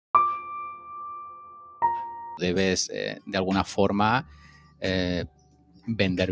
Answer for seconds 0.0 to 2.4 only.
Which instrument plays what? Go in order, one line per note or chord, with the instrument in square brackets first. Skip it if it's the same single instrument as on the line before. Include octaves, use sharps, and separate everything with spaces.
[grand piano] D6
A#5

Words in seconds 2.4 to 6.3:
debes, de alguna forma, vender